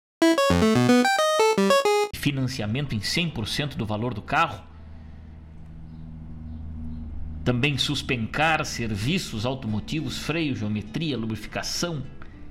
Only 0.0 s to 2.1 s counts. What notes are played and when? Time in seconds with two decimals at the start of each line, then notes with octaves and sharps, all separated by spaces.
0.22 E4
0.38 C#5
0.50 F2
0.62 A3
0.75 B2
0.89 B3
1.05 G5
1.19 D#5
1.39 A4
1.58 G3
1.70 C#5
1.85 G#4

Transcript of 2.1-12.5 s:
financiamento em 100% do valor do carro, também suspencar serviços automotivos, freio, geometria, lubrificação